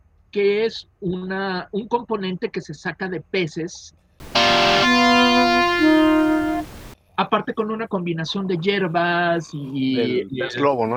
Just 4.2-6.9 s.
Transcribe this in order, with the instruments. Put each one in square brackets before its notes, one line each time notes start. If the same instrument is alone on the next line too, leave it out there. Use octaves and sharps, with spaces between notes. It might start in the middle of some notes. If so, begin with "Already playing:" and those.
[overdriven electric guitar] G3 F4
[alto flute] B3 [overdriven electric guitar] F4
[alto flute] D#4